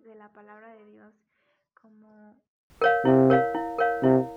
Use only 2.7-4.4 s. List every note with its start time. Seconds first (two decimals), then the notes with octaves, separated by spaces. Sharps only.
2.82 A#4 C#5 F5
3.05 C3 E4
3.30 A#4 C#5 F5
3.55 E4
3.78 A#4 C#5 F5
4.03 C3 E4